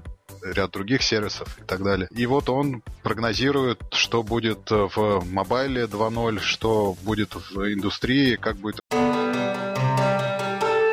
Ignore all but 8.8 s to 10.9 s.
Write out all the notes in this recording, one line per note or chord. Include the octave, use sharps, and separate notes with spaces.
D3 B3
G3
G3
G3
C3
G3
G3
G3
G3 A4